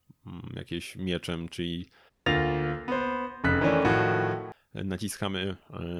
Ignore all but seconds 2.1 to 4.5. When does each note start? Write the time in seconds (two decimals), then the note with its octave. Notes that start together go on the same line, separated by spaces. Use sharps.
2.26 D2 A#3 F4 A6 A#6 F7
2.88 B3 C5
3.44 F1 C#3 F#6 B6
3.61 D#3 E3 A3 C#4 D4
3.85 A2 D#3 F3 F#4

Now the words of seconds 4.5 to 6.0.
naciskamy,